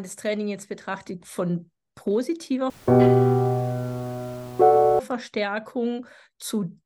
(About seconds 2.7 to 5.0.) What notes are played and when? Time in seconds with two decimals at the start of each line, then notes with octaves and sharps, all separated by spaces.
2.88 B2 G4 B4 D#5 G5
4.59 F#4 A4 D5 F#5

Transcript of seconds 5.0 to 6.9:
Verstärkung zu